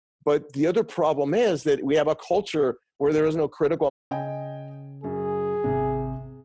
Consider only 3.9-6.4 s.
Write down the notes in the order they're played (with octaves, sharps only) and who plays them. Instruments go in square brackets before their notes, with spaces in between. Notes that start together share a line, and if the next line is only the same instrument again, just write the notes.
[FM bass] C#3 [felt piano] D#5 G5 G#5
[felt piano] F#2 [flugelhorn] G#4
[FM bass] G#1 [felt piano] C3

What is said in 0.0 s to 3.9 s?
But the other problem is that we have a culture where there is no critical